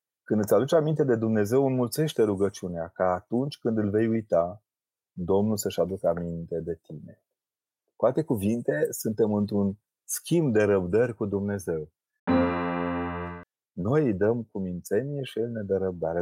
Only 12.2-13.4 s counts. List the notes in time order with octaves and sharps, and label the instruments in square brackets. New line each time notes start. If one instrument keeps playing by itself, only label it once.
[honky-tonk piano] F2 C4